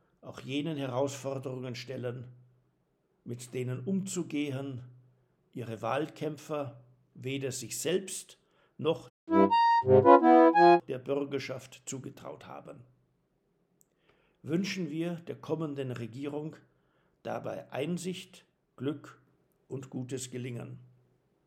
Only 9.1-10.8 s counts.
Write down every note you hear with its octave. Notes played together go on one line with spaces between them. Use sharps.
G2 E4
A#5
G#2 C3
C#4 F4 B4
B3 E4
F3 G#5